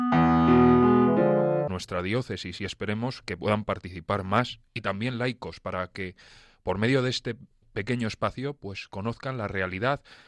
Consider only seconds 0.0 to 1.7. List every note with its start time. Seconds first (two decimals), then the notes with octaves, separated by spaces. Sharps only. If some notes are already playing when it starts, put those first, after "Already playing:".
Already playing: B3
0.12 E2
0.47 B2
0.82 G#3
1.06 E3
1.16 D3 F3